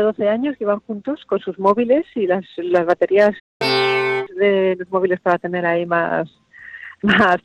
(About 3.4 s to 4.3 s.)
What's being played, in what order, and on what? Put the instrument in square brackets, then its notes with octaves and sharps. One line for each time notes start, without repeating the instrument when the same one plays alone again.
[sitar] C3 A3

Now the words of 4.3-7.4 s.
de los móviles para tener ahí más, más